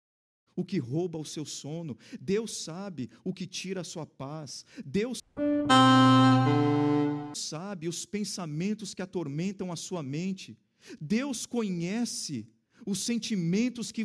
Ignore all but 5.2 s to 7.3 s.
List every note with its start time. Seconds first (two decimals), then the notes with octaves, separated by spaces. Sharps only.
5.38 D4
5.70 B2 C4
6.46 D3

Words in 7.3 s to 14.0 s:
sabe os pensamentos que atormentam a sua mente, Deus conhece os sentimentos que